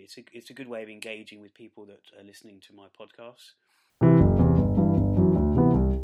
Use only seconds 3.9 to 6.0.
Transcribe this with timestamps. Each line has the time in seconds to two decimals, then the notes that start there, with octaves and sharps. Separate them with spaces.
4.01 C3 E3
4.20 F#1
4.39 E2 C3
4.58 G1
4.77 G2 E3
4.97 G1
5.17 F#2 E3
5.35 D2
5.55 C3 E3 B3
5.73 C2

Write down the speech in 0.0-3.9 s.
It's a it's a good way of engaging with people that are listening to my podcast.